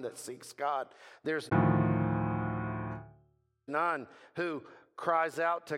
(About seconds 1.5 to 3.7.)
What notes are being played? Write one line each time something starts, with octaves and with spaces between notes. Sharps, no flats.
D2 A2 D#3 F3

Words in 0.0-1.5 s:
that seeks God. There's